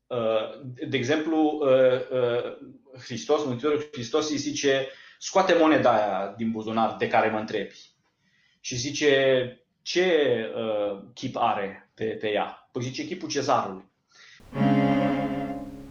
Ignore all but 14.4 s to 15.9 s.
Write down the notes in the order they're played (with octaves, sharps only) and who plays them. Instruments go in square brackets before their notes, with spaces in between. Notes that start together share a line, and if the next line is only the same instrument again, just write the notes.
[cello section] C#3 G#3 C4 D4 F5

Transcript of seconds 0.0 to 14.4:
De exemplu, Hristos, Mântuitorul Hristos îi zice, scoate moneda aia din buzunar de care mă întrebi. Și zice, ce uh, chip are pe, pe ea? Păi zice chipul cezarului.